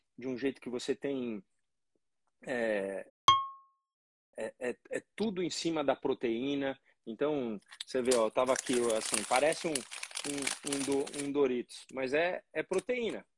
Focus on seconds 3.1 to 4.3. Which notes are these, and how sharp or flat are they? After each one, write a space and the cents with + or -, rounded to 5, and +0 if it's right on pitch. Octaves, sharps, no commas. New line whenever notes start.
C#6 -35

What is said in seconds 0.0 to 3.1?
de um jeito que você tem. É,